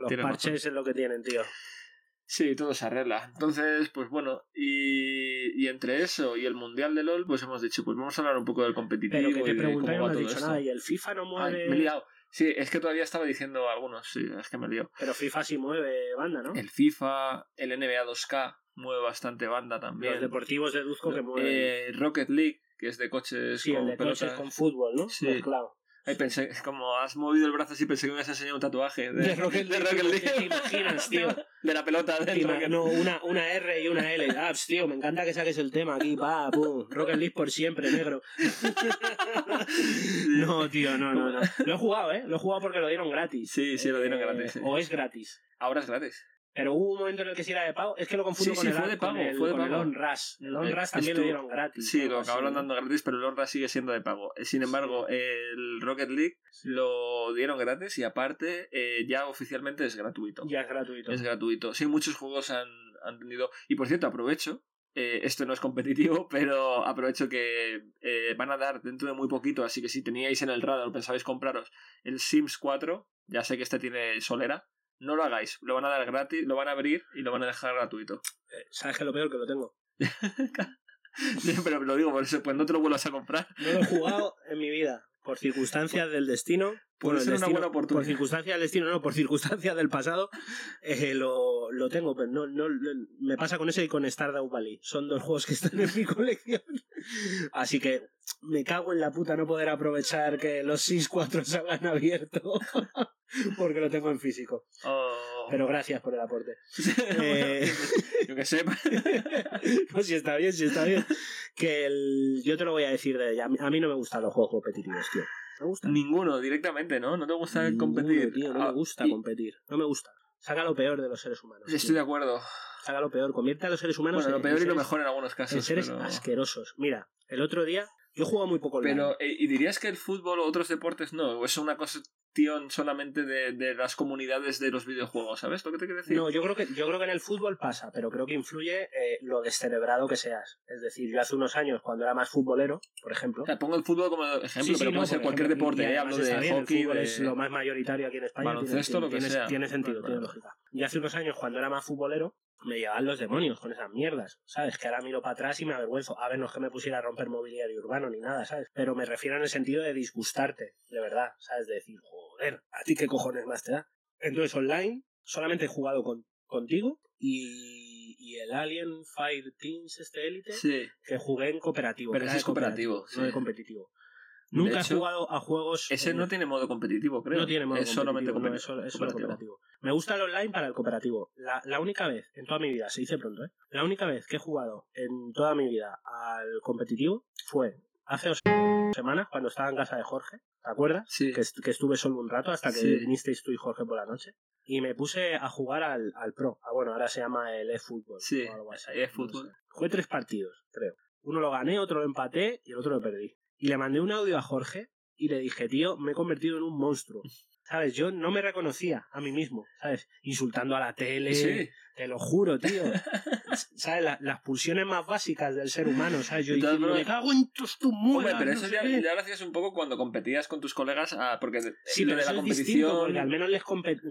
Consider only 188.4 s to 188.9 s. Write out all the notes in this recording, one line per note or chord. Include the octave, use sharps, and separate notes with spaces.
G#3